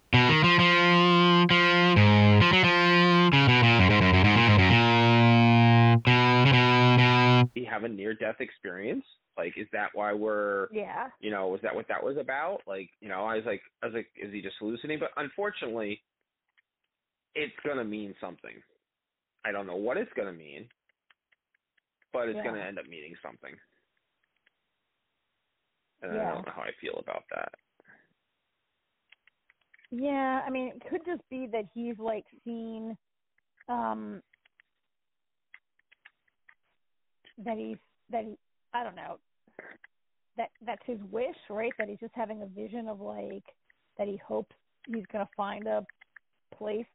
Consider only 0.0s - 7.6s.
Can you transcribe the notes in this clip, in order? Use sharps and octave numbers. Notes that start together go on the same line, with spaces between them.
B2
D#3
F3
F3
F3
G#2
F3
F#3
F3
C#3
B2
A#2
F#2
G#2
F#2
F#2
G#2
A#2
G#2
F#2
A#2
B2
C#3
B2
B2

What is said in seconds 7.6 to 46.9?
he have a near death experience? Like is that why we're Yeah. you know, was that what that was about? Like, you know, I was like, I was like, is he just hallucinating? But unfortunately, it's gonna mean something. I don't know what it's gonna mean, but it's Yeah. gonna end up meaning something. And I don't know how I feel about that. Yeah, I mean, it could just be that he's like seen um that he's that he I don't know that that's his wish, right? That he's just having a vision of like that he hopes he's gonna find a place